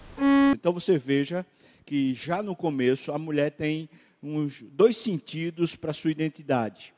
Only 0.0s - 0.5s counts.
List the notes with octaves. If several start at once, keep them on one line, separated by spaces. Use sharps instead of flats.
C#4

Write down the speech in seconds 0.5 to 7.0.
Então você veja que já no começo a mulher tem uns dois sentidos para sua identidade.